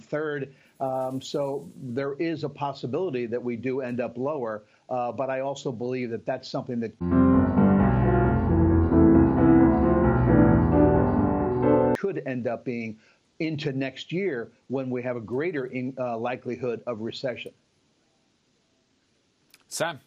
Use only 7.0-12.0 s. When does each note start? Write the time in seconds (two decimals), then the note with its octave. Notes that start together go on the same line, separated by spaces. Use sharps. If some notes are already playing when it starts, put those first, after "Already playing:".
Already playing: F2
7.11 C3 G3 C4
7.33 G1
7.56 G2 D3 G3
7.79 B1
8.01 B2 B3 F4
8.23 F1
8.47 F2 E3
8.70 E2
8.91 C3 E3 A3 E4
9.15 C2
9.37 C3 E3 B3 E4
9.59 D2
9.82 C3 F3 C4
10.04 B1
10.26 A2 E3 B3 D4
10.49 E2
10.72 B2 B3 D4 G4
10.95 G1
11.16 G2 D3
11.39 B2
11.62 B3 D4 A4 C5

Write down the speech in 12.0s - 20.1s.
could end up being into next year when we have a greater in, uh, likelihood of recession. Sam,